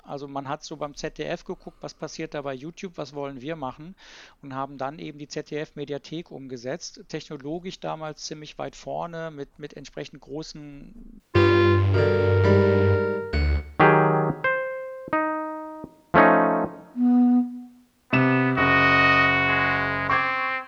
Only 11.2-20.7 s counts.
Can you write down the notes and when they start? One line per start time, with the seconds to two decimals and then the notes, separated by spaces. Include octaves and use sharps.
11.35 G2 B3 C#4 F4 G4
11.94 B2 D3 A#4
12.44 G#2 G3 B5
13.33 D2 F#5
13.80 D#3 F#3 G4 G#4
14.44 C5
15.13 D#4
16.14 F3 A3 C#4 D#4
16.95 B3
18.13 C3 B3 E7
18.58 F#1 F#4 D#5
19.48 G#3
20.10 C4 C#6 D6 G#6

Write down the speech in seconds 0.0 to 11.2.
Also man hat so beim ZDF geguckt, was passiert da bei YouTube, was wollen wir machen und haben dann eben die ZDF-Mediathek umgesetzt. Technologisch damals ziemlich weit vorne mit, mit entsprechend großen